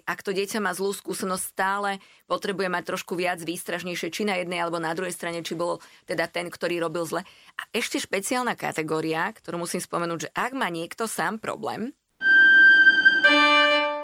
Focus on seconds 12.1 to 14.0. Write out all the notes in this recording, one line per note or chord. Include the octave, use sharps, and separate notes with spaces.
G6
D4 D5